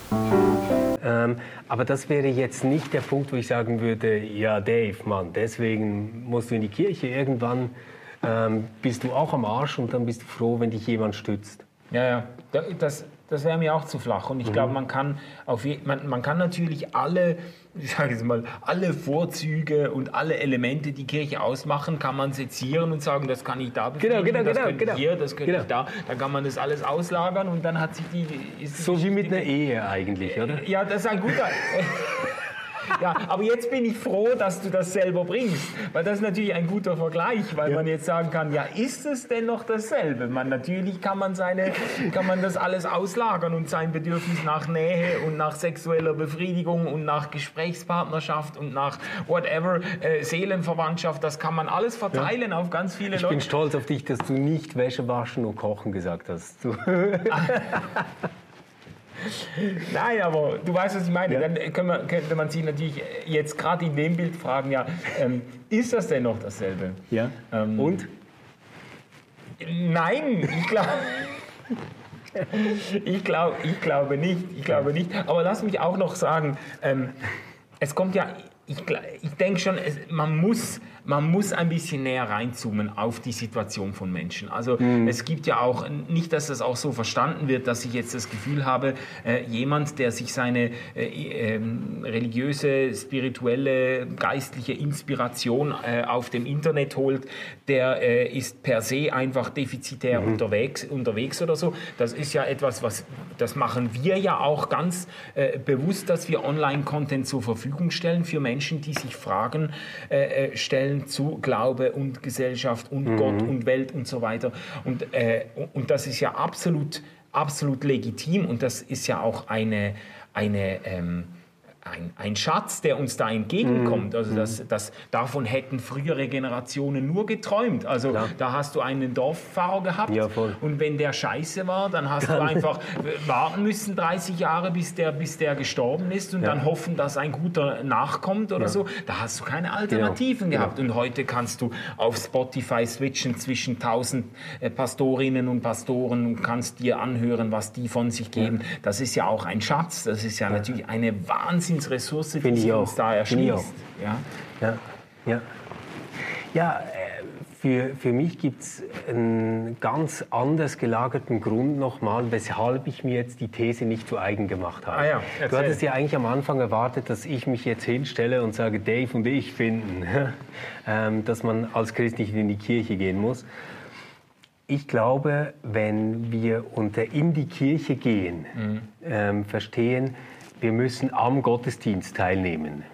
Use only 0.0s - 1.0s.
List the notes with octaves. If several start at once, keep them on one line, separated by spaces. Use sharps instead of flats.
A2
G3 D4 F#4
G3
C4 E4